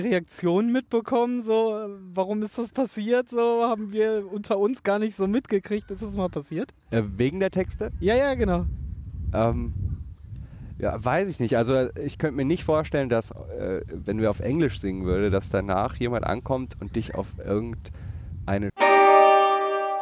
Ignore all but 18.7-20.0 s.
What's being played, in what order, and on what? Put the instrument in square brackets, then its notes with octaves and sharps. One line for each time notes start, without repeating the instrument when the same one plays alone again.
[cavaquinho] D#4 D5 D#5 [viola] G4